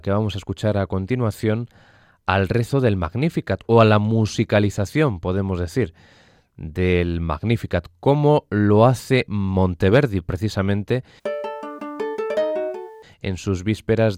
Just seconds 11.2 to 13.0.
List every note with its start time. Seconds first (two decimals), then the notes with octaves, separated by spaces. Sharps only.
11.25 A4 D5
11.44 A4
11.63 D4
11.81 D4
12.00 A4
12.18 A4
12.30 D5
12.37 D#4 D#5
12.55 F#4
12.74 A4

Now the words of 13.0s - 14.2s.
en sus vísperas